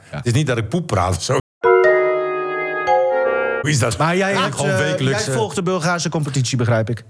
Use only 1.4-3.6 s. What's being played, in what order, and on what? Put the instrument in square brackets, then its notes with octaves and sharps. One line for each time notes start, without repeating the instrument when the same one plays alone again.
[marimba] F#4 [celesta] A#4 B5 E6 [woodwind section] F5
[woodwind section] D3 D#3 G#4 [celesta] D#5 [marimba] A#6
[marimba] C5 F#5 G#5
[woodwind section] A3 C4 A#4
C2 G2 A#3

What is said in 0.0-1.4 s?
Het is niet dat ik poep praat of zo.